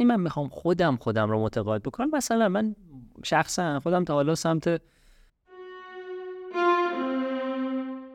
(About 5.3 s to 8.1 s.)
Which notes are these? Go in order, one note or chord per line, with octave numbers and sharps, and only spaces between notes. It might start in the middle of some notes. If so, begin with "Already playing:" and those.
F#4
F4
C4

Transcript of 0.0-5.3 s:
من می‌خوام خودم خودم رو متقاعد بکنم مثلا من شخصا خودم تا حالا سمت